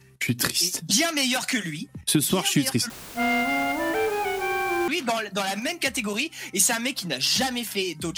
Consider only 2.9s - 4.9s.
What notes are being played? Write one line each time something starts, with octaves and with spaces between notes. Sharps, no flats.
B3 F5
C#4
E4 D5
A4 G5
G#4 G#5
G4 F#5
F#4 G5
F4